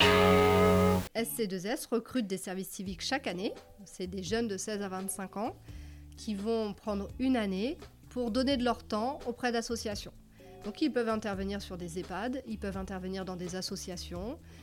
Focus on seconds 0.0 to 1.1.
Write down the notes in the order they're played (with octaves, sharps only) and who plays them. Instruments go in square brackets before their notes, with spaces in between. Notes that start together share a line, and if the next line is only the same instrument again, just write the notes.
[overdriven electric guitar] F#2 [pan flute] G#4